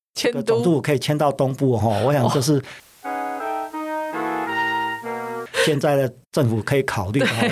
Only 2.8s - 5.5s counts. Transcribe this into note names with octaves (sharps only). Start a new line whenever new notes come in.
C#4 D#4 G#4 B4 F#5
D#4 A4 E5 G5
D#4
E3 A#3 F#4 G#4 A4
A2 G4 A#4 A#5
B2 A#3